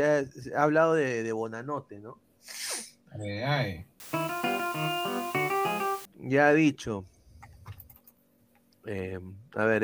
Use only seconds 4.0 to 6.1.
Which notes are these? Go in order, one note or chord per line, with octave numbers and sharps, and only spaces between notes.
D#3 E4
F4
G3 B3 F4
F4
D#3 F4
G3 B3
D3 F#4
G4
F3 G#3 G#4
G4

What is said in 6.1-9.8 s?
Ya ha dicho. eh, a ver,